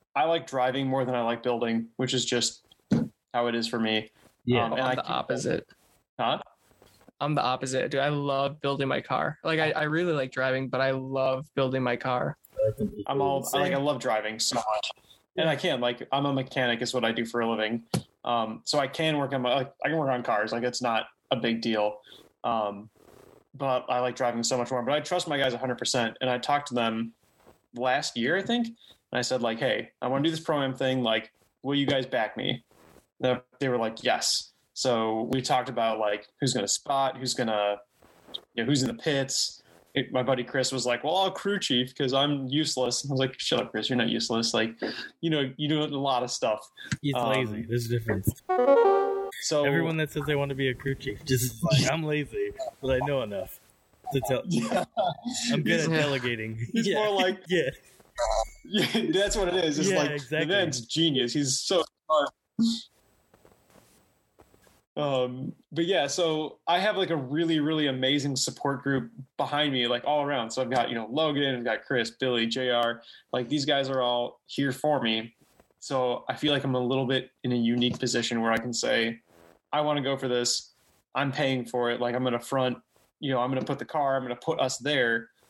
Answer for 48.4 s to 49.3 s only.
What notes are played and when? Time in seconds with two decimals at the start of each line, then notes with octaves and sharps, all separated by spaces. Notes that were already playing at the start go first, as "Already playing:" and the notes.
48.49 F#4
48.58 B3
48.67 C#4
48.76 A#4
48.85 G4